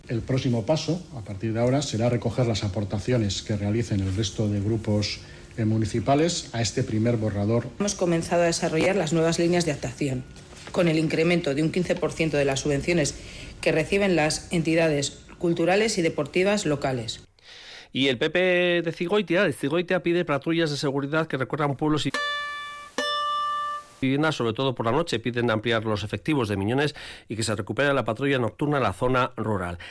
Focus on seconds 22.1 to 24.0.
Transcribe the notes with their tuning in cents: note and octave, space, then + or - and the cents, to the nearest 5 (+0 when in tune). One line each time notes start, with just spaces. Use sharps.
D5 -10
D5 +5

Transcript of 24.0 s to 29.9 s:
viviendas, sobre todo por la noche. Piden ampliar los efectivos de Miñones y que se recupere la patrulla nocturna en la zona rural.